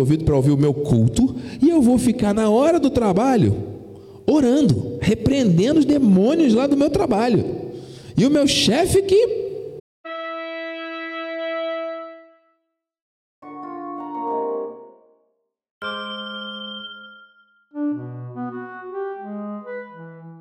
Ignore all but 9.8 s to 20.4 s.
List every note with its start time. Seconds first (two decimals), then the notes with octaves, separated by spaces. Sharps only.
10.06 E4 E5
13.42 D3 F#4 C#6
13.62 F4 F#4
13.96 F5 F#5 A#5
14.14 A#3 C#5
14.27 C3 G#3
15.82 G#3 C5 D6 F6 G7
17.74 D4
17.94 B2
18.34 B3
18.51 F#4
18.90 G4
19.18 G#3
19.64 B4
19.92 E3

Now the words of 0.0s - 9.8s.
ouvido para ouvir o meu culto e eu vou ficar na hora do trabalho orando, repreendendo os demônios lá do meu trabalho. E o meu chefe que